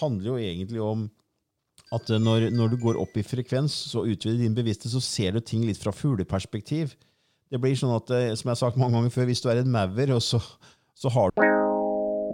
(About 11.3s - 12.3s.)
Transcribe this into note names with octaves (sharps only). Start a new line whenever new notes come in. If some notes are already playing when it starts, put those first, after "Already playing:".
G#3 C4 D#4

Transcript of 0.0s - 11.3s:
handler jo egentlig om at eh, når, når, du går opp i frekvens så utvider din bevissthet, så ser du ting litt fra fugleperspektiv. Det blir sånn at, eh, som jeg har sagt mange ganger før, Hvis du er en maur, så, så, har